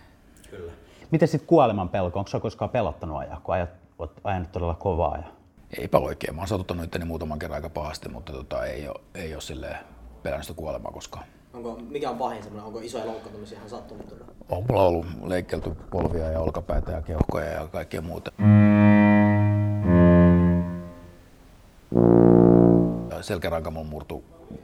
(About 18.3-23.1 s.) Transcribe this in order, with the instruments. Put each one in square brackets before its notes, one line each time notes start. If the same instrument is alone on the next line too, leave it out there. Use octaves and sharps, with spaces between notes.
[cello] G#2
F2
[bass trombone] A#1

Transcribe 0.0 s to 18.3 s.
Kyllä. Miten sitten kuoleman pelko? Onko se koskaan pelottanut ajaa, kun ajat, oot ajanut todella kovaa? Ja... Eipä oikein. Mä oon satuttanut itteni muutaman kerran aika pahasti, mutta tota, ei, ole, ei ole silleen pelännyt sitä kuolemaa koskaan. Onko, mikä on pahin semmoinen, onko isoja loukkaantumisia ihan sattunut? On mulla ollut leikkelty polvia ja olkapäitä ja keuhkoja ja kaikkea muuta.